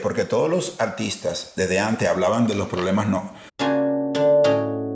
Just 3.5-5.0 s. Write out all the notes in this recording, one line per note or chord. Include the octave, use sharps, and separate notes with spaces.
C#3 A#3 D4 F4 F#4 G#5
D3 D4
A2 C#4 F#4 D#5 G5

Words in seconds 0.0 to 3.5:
Porque todos los artistas desde antes hablaban de los problemas no,